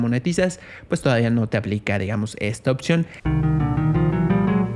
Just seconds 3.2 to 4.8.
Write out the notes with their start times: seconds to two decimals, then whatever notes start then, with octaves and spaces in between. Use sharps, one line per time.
3.25 C2 D#3
3.43 D#3
3.60 A#2 D3
3.77 D#3
3.94 C2 D#3 F3
4.12 E3 F#3
4.29 A#2 F3 G3
4.47 F#3 G#3